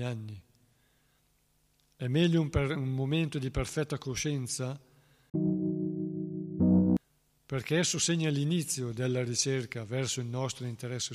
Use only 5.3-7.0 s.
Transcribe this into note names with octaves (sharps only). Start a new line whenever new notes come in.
D#3 F#3 D#4 F#4
F#2 F#3 B3 D#4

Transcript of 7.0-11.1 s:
perché esso segna l'inizio della ricerca verso il nostro interesse